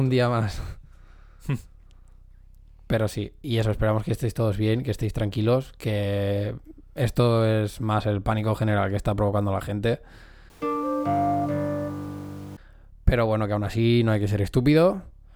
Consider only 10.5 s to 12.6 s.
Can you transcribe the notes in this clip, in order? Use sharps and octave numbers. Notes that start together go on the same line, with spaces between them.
D4 A#4
C5
G1 F5
G1 D5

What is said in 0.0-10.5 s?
un día más. Pero sí, y eso, esperamos que estéis todos bien, que estéis tranquilos, que esto es más el pánico general que está provocando la gente.